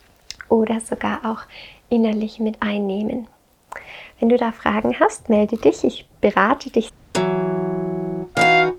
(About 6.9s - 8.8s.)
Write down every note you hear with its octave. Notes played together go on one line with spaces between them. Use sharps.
E3 F#3
E3 D#4 F#4 F5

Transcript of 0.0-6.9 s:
oder sogar auch innerlich mit einnehmen. Wenn du da Fragen hast, melde dich. Ich berate dich